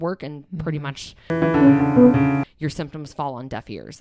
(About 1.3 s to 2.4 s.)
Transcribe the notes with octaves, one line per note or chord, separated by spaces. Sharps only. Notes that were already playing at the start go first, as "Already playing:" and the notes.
Already playing: E3
E3
D3
C#4
C#3
D3
C#3 B3
C#3